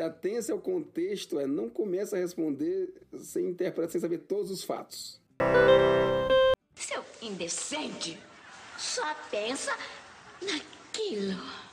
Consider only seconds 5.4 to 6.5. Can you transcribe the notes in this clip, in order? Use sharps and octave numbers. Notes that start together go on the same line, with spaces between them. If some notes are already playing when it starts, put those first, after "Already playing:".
Already playing: C3 E3 G3
B4
C5
C5
C5